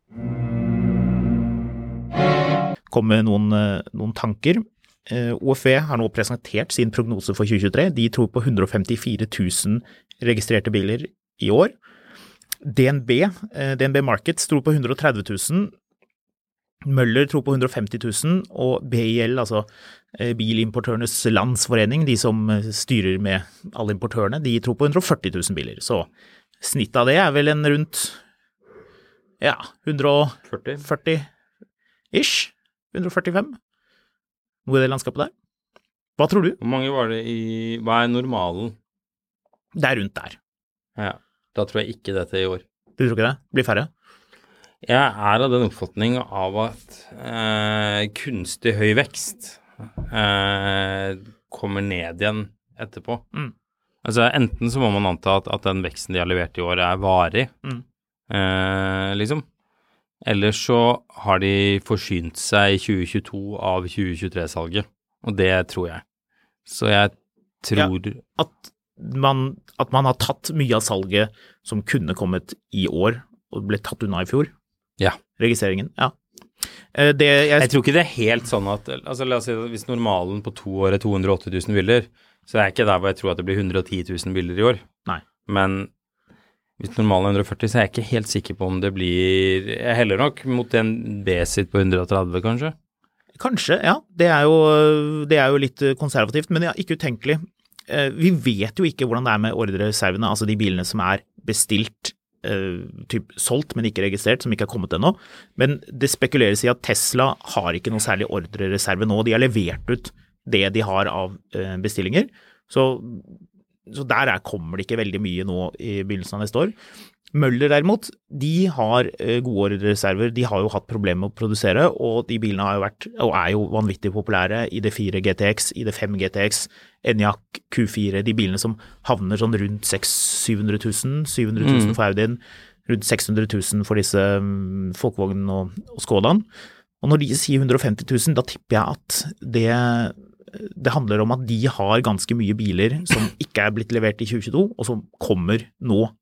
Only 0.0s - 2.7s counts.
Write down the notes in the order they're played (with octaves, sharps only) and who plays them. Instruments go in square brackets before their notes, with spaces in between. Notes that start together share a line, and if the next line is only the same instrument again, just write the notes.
[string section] B1 A#2
D3 D#3 F#3 C#4 F4 F#4